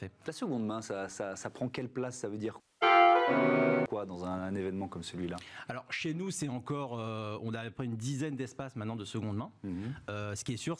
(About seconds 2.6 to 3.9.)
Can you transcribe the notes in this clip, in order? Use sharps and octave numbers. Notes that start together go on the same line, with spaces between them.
F4 G4 A4 F5
B4
C3 D#3 E3 B3 C#4 F#4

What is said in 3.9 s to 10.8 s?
quoi dans un, un événement comme celui-là? Alors chez nous, c'est encore, euh, on a à peu près une dizaine d'espaces maintenant de seconde main. Euh, ce qui est sûr,